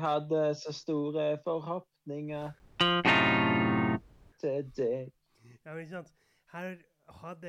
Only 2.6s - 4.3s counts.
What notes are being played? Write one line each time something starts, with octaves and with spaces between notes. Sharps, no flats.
F3
F#2 A2 C3 A3 D#4 F4